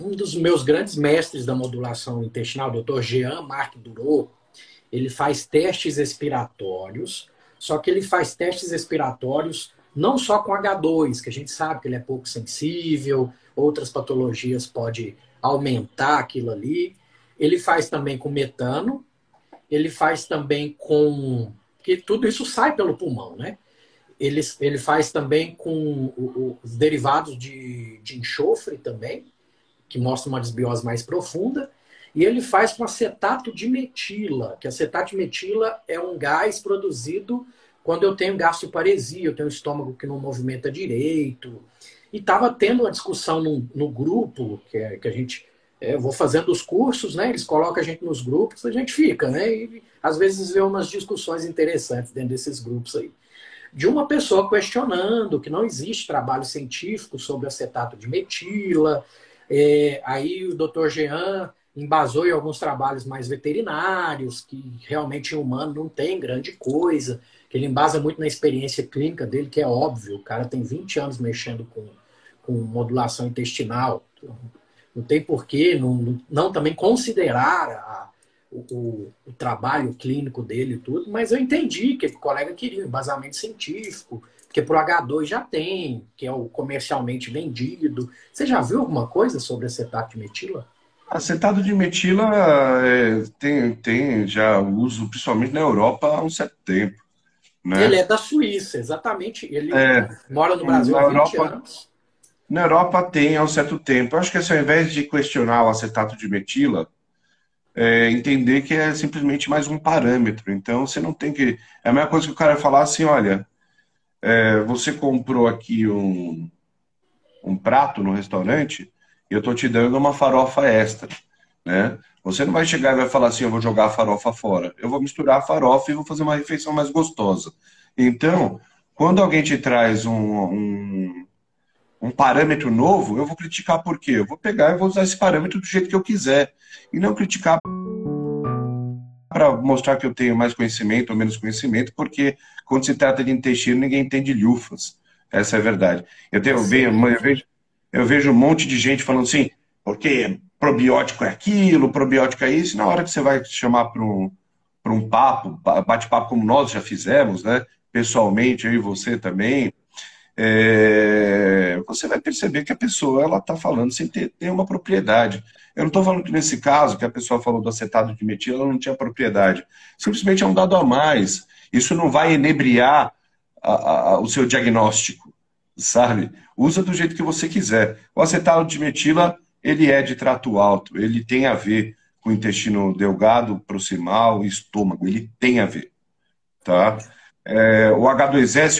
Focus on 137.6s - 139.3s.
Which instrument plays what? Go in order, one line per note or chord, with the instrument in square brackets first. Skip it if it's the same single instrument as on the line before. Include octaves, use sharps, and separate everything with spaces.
[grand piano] F#3 C#6
A3
D3
A3
B2 D6